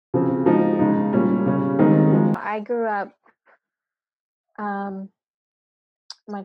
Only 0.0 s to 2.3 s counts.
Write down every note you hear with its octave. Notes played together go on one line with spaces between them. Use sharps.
C#3 F3 C4
F3 G#3 D#4
C#3 G#3 D#4
A#2 G3 C#4
C#3 G3 C#4
D#3 G#3 C4 D#4
F3 G#3 D#4